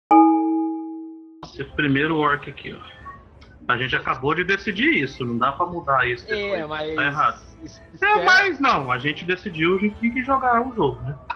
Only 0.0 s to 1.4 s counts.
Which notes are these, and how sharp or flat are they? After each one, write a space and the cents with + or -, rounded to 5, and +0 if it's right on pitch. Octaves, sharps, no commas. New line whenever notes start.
E4 -40 A4 +15 G#5 +0